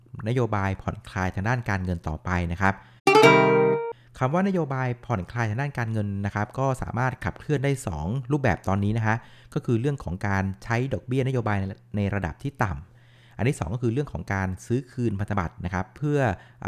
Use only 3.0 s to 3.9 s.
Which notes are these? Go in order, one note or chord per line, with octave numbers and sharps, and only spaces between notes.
G4
A4
C3 D#3 G3 A#4